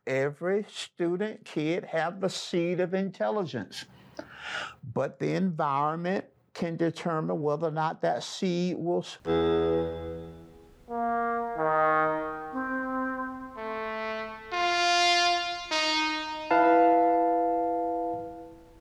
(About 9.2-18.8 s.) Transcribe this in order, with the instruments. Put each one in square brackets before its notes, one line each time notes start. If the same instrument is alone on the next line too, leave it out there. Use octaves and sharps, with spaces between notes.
[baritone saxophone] E2
[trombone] A#3
D#3
[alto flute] C4
[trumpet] A3
F4
D#4
[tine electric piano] E4 B4 F5 A5